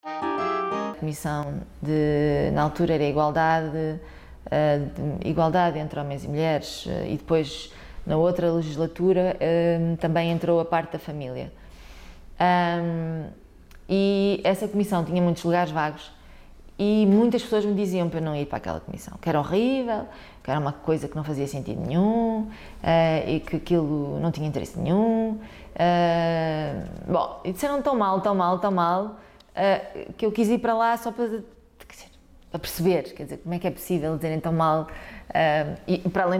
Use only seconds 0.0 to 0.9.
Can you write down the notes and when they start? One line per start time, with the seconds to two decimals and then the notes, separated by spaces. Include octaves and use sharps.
0.06 D#4 G5
0.22 D4 E4 G4 G#5 A#5
0.38 F#3 G#4 E5 F5 E6
0.71 G#3 C#4 A#4 D#5 G#5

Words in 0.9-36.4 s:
Comissão de, na altura era Igualdade, de igualdade entre homens e mulheres eh, e depois na outra legislatura eh, também entrou a parte da família. e essa comissão tinha muitos lugares vagos e muitas pessoas me diziam para não ir para aquela comissão, que era horrível, que era uma coisa que não fazia sentido nenhum eh, e que aquilo não tinha interesse nenhum. bom, e disseram tão mal, tão mal, tão mal, que eu quis ir para lá só para a perceber, quer dizer, como é que é possível dizerem tão mal. Uh, e para além